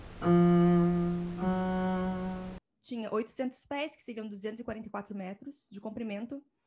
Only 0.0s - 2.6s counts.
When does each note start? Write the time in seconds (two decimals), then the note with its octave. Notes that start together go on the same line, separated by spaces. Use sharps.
0.21 F3
1.39 F#3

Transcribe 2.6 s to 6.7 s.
tinha 800 pés, que seriam 244 metros de comprimento,